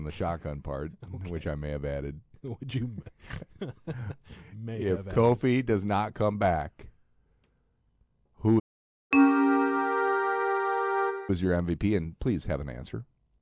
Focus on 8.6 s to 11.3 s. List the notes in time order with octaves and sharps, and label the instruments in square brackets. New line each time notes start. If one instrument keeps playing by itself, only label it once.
[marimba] C#4 [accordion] G4 A#4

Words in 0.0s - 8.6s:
the shotgun part, which I may have added. Would you may If have added. Kofi does not come back, who